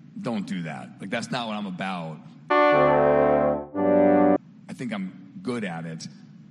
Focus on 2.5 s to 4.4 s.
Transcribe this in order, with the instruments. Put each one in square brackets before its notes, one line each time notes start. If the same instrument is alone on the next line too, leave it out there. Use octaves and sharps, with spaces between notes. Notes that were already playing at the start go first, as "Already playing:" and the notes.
Already playing: [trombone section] D4 F#4
D2 D3 A3 C4
G2 F#3 B3 D4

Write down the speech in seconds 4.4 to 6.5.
I think I'm good at it.